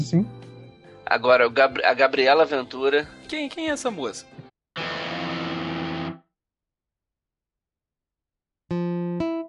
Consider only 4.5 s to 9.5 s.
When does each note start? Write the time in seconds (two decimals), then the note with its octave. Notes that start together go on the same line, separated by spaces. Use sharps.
4.77 F2 E3
8.71 F3
9.20 E4